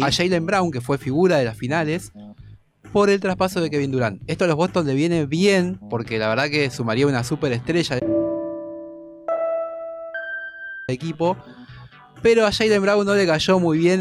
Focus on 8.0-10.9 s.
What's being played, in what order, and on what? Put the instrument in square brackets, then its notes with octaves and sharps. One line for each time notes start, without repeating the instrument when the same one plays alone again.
[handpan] E4 D5
[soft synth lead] E5
G6